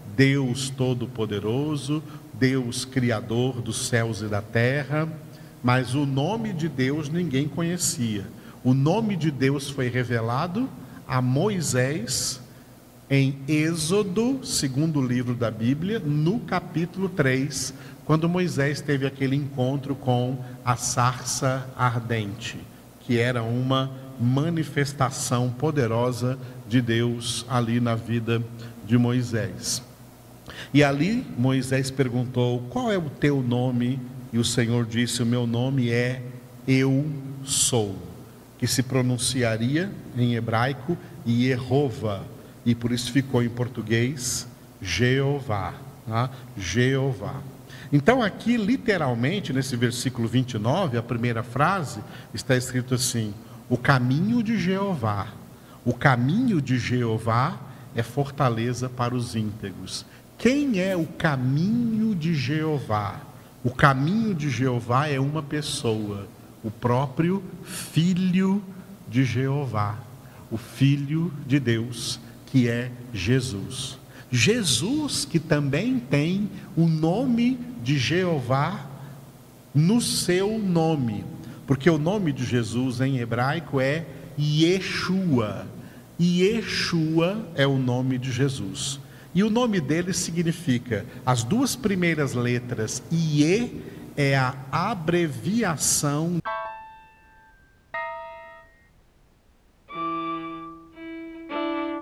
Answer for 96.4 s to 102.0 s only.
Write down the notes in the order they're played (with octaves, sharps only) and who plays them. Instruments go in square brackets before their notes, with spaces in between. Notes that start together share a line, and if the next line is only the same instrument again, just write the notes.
[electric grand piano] E5 A5 B5 C#6 E6 G6
A5
E5 A#5 D#6 A#6 C7
[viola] E3 D6
E4
D4 E4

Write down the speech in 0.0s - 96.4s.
Deus Todo-Poderoso, Deus Criador dos céus e da terra, mas o nome de Deus ninguém conhecia. O nome de Deus foi revelado a Moisés em Êxodo, segundo livro da Bíblia, no capítulo 3, quando Moisés teve aquele encontro com a sarça ardente, que era uma manifestação poderosa de Deus ali na vida de Moisés. E ali Moisés perguntou: Qual é o teu nome? E o Senhor disse: O meu nome é Eu Sou, que se pronunciaria em hebraico Yehova e por isso ficou em português Jeová. Tá? Jeová. Então, aqui, literalmente, nesse versículo 29, a primeira frase, está escrito assim: O caminho de Jeová. O caminho de Jeová é fortaleza para os íntegros. Quem é o caminho de Jeová? O caminho de Jeová é uma pessoa, o próprio Filho de Jeová, o Filho de Deus, que é Jesus. Jesus, que também tem o nome de Jeová no seu nome, porque o nome de Jesus em hebraico é Yeshua. Yeshua é o nome de Jesus. E o nome dele significa, as duas primeiras letras, Ie é a abreviação